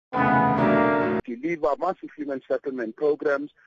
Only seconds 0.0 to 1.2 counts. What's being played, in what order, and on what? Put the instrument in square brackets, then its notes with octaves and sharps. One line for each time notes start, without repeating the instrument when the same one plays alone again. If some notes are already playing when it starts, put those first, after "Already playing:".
[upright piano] F1 D#2 C#3 E3 [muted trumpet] B3
[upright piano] B1 B2 F#3 A3 D4 [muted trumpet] A#3
[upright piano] A2 F#3 A#3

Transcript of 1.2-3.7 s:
deliver massive human settlement programs.